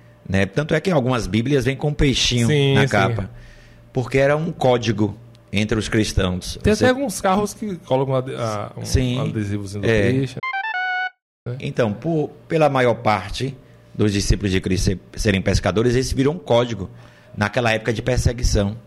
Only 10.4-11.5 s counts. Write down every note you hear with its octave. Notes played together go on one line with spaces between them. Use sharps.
C6
G5
A5
F#5